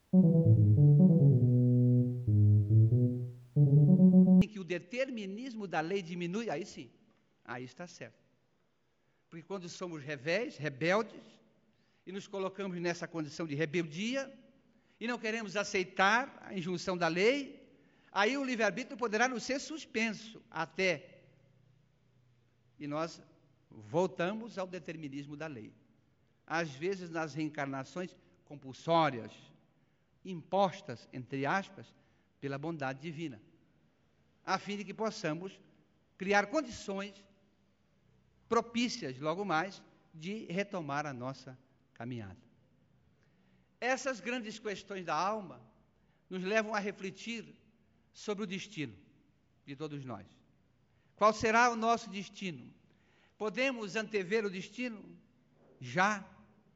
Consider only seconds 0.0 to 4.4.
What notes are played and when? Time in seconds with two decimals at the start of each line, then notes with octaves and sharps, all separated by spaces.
0.13 F#3
0.23 E3
0.34 E3
0.45 A2
0.56 G#2
0.77 D3
0.99 F#3
1.09 E3
1.20 C#3
1.31 B2
1.41 B2
2.27 G#2
2.69 A2
2.91 B2
3.56 D3
3.66 C#3
3.76 D3
3.88 F#3
3.99 F#3
4.13 F#3
4.26 F#3